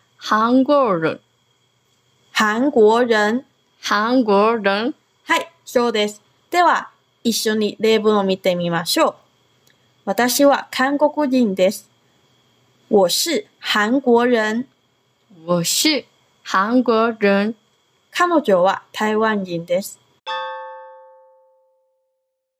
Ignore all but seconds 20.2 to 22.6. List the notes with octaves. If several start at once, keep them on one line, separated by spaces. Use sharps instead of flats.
C5 A5 C#6 D#6 G6 A6